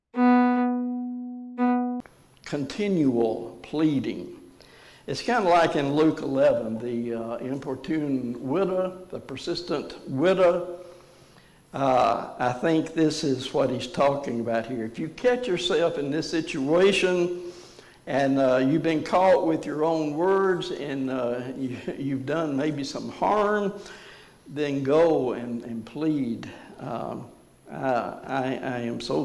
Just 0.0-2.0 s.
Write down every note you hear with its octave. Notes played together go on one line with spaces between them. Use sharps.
B3
B3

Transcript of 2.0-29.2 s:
continual pleading. It's kind of like in Luke 11, the uh, importune widow, the persistent widow. Uh, I think this is what he's talking about here. If you catch yourself in this situation and uh, you've been caught with your own words and uh, you, have done maybe some harm, then go and, and plead. Um, I, I am so